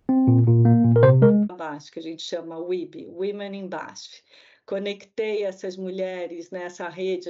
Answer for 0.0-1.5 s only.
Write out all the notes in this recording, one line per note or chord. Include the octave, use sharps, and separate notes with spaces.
C4
A#2
A#2
A#3
A#2
A#4
C3 C5
G#3 A#4